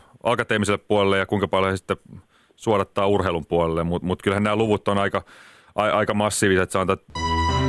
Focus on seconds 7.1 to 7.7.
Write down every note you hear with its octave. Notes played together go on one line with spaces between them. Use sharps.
E2 B5
B5
C3 G3 C4